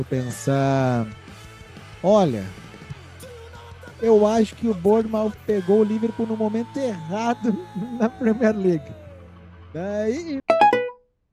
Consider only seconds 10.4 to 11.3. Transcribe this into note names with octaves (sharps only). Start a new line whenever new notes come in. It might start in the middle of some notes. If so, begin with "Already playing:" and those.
E5
G#5
B4